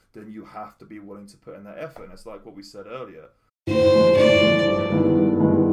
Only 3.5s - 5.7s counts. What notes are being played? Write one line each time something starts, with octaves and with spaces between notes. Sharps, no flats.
A2 C5
F3 G#3
A2 D5
F3 G#3
G2
D#3 G#3 B3 E4
G2
D#3 G#3 B3 E4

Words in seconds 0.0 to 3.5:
then you have to be willing to put in that effort. And it's like what we said earlier.